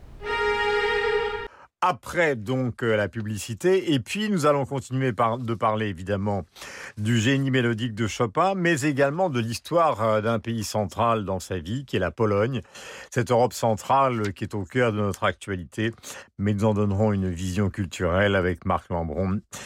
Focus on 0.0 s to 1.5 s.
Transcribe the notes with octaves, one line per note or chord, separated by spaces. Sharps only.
G#4 A#4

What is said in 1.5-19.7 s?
après donc euh, la publicité. Et puis nous allons continuer de parler évidemment du génie mélodique de Chopin, mais également de l'histoire euh, d'un pays central dans sa vie, qui est la Pologne. Cette Europe centrale qui est au cœur de notre actualité. Mais nous en donnerons une vision culturelle avec Marc Lambron